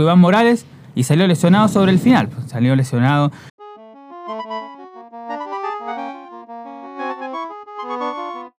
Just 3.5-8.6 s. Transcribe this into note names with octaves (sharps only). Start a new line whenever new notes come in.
G#4
A3
C#4
F4
A3 C6
B5
A3
B5
C#4
F#4
A#3
A#3
D4 A#5
B5
G4
B5
G#4 A5
A#3
F#5
C#4 G5
F4
A#3
A#3
C#4
F#4
C4 G#5
A5
C4
G#5
E4 C#6
G#4
G#4
C6
B3
C#6
D4 C#6
F4
B3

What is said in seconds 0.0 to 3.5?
Iván Morales y salió lesionado sobre el final. Salió lesionado